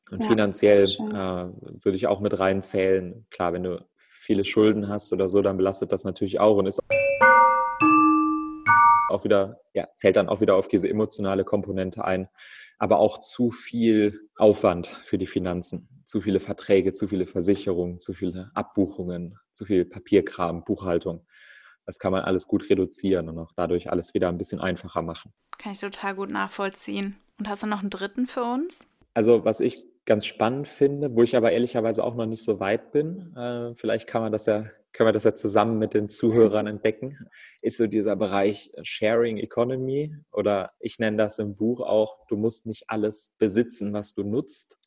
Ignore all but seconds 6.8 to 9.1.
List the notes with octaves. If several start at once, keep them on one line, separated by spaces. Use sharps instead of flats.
C#5 D7 E7
C5 A#5 D6 F#6 C7
D#4 D6 E7
A#5 D6 F#6 C#7